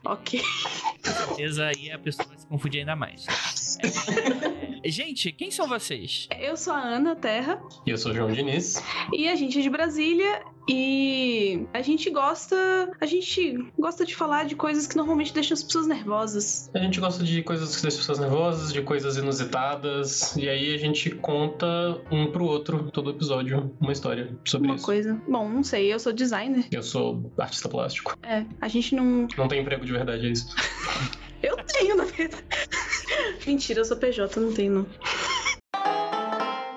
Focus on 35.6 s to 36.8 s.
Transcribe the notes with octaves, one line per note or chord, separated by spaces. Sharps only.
G4
E3 G#4
A3 A4
A4
C4 A#4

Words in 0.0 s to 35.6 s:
Ok. Certeza aí a pessoa vai se confundir ainda mais. É, gente, quem são vocês? Eu sou a Ana Terra. E eu sou o João Diniz. E a gente é de Brasília e a gente gosta, a gente gosta de falar de coisas que normalmente deixam as pessoas nervosas. A gente gosta de coisas que deixam as pessoas nervosas, de coisas inusitadas, e aí a gente conta um pro outro todo episódio uma história sobre uma isso. coisa. Bom, não sei, eu sou designer. Eu sou artista plástico. É, a gente não Não tem emprego de verdade, é isso. Eu tenho, na verdade. Mentira, eu sou PJ, não tenho, não.